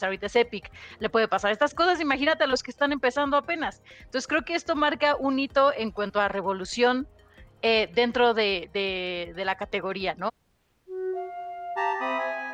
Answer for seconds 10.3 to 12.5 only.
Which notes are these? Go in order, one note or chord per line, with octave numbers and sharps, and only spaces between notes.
F#4
F5
G4 A5 A#5
C4 E5 B5 D#6
G#5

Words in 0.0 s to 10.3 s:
ahorita es Epic le puede pasar estas cosas, imagínate a los que están empezando apenas. Entonces creo que esto marca un hito en cuanto a revolución eh, dentro de, de, la categoría, ¿no?